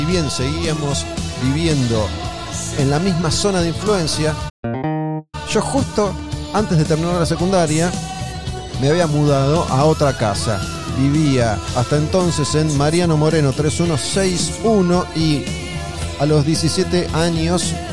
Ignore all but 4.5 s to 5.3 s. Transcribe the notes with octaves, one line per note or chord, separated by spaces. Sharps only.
A#2
C3
D#3